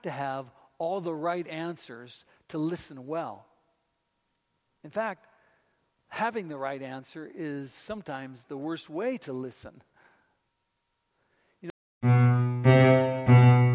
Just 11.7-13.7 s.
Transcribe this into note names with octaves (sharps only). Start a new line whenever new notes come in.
B2
C3
B2